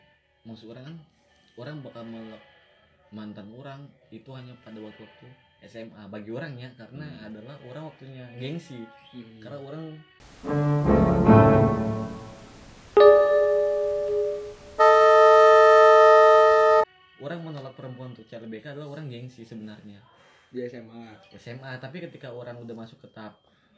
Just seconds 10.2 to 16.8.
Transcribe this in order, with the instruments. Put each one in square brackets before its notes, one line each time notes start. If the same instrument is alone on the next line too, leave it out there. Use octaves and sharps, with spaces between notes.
[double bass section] D3
F#1 C#2 F3 A3
F#1 D#2 A2 C#3 A3
[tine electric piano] G#4 D5
[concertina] A4 D#5